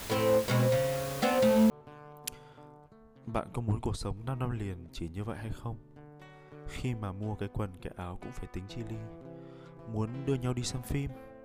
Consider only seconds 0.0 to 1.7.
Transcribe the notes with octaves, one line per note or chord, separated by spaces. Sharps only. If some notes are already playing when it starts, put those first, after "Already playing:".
A2 C4
B2 G#3 C4
C#3
B3 C4 D4
A3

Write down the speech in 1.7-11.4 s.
Bạn có muốn cuộc sống 5 năm liền chỉ như vậy hay không? Khi mà mua cái quần cái áo cũng phải tính chi ly Muốn đưa nhau đi xem phim,